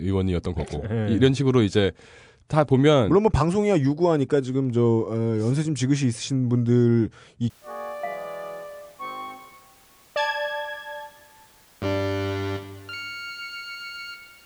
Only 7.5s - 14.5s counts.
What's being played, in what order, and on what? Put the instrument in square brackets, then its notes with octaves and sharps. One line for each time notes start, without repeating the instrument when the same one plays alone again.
[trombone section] A#3 F#4 G#4 [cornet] D5
[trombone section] E3 F#3 G#3 [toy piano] F5
[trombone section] G#1 C4 [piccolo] C#6
[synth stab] D5 A5 G#6
[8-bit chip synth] G2 G3 D4
F6 C#7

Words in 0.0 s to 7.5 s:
의원이었던 거고 네. 이런 식으로 이제 다 보면 물론 뭐 방송이야 유구하니까 지금 저 어, 연세 좀 지그시 있으신 분들 이